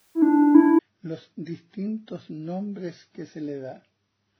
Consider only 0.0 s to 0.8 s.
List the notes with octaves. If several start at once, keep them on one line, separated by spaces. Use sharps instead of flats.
E4
D4
E4